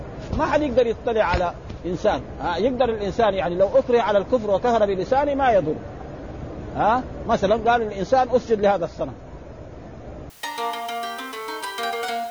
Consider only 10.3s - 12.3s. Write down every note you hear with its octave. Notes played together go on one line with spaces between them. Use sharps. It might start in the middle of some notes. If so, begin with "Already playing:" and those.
D4 A#5
A#3
A#3
A#3
G4
C4
A3
D#4
G4 B5
A#3
G5
A#3
F#5
A#3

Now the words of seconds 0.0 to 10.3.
ما حد يقدر يطلع على إنسان ها؟ يقدر الإنسان يعني لو اكره على الكفر وكفر بلسانه ما يضر. ها؟ مثلا قال الإنسان أسجد لهذا الصنم.